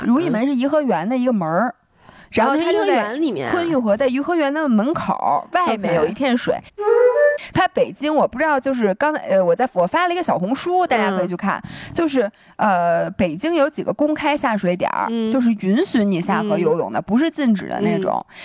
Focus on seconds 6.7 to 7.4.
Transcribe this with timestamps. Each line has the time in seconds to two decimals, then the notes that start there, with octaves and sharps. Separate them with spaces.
6.79 G#4
6.88 A#4
6.97 B4
7.14 D5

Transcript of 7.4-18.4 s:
它北京我不知道，就是刚才呃，我在我发了一个小红书，大家可以去看，就是呃，北京有几个公开下水点儿，嗯就是允许你下河游泳的，不是禁止的那种。